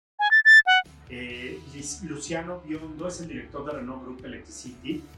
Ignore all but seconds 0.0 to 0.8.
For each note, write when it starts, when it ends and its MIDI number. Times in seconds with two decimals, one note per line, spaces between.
0.19 0.31 80
0.31 0.40 93
0.45 0.59 93
0.66 0.79 78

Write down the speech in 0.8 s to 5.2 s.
Eh, Luciano Biondo es el director de Renault Group Electricity